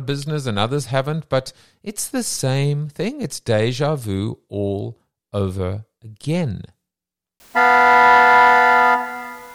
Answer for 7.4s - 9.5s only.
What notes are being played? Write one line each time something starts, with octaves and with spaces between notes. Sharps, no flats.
B3 F5 A5 B5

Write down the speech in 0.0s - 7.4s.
business, and others haven't. But it's the same thing. It's deja vu all over again.